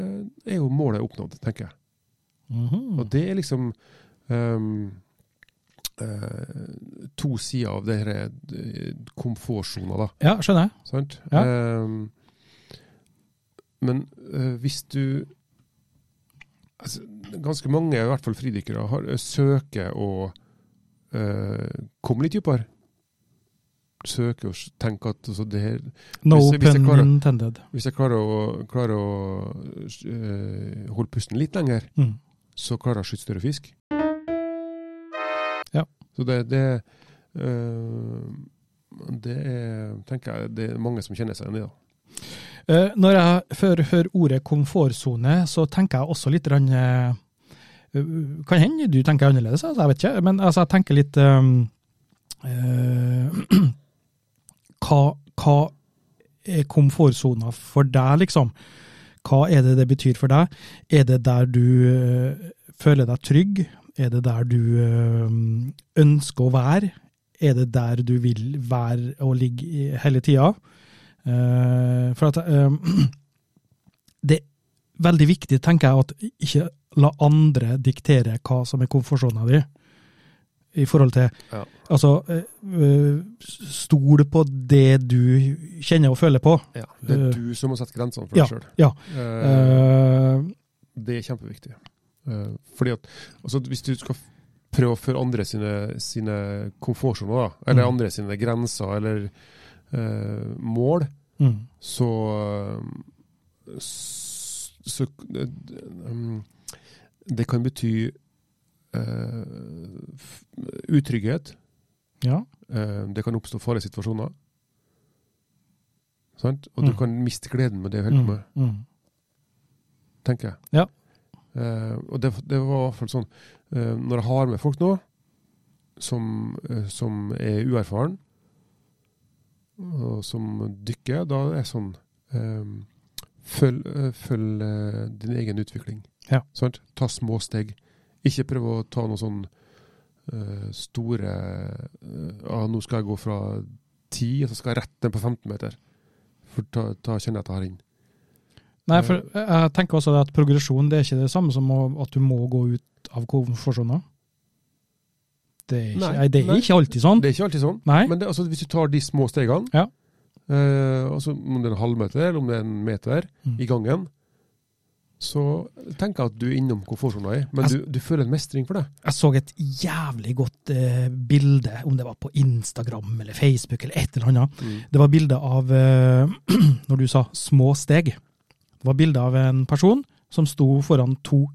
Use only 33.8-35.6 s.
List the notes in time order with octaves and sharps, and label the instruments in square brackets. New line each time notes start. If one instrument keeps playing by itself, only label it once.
[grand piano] D4
D#4
E4
[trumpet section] D#4 F#4 A4 C5 D#5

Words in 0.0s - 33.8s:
er jo målet oppnådd, tenker jeg. Mhm. Og det er liksom um, uh, to sider av eh, komfortsona, da. Ja, skjønner jeg. Sant? Ja. Ehm, men hvis du altså, Ganske mange, i hvert fall fridykkere, har, eh, søker å eh, komme litt dypere. Søker å tenke at altså, det her No Hvis hvis pun klarer- intended. Hvis jeg klarer å, klarer å eh, holde pusten litt lenger, Mm. så klarer jeg å skyte større fisk.